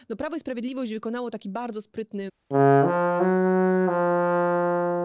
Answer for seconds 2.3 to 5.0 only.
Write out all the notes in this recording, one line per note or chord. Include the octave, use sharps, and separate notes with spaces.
C#3
F3
F#3
F3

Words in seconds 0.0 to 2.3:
no Prawo i Sprawiedliwość wykonało taki bardzo sprytny